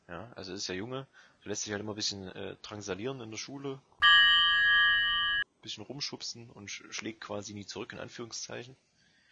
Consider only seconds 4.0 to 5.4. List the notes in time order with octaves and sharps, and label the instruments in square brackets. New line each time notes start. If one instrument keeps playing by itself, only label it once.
[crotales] D6 G#6 A#6 F#7 G7